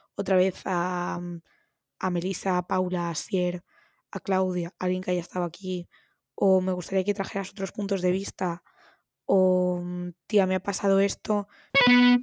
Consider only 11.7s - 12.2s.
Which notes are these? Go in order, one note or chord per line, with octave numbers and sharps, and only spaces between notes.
C#5
B4
B3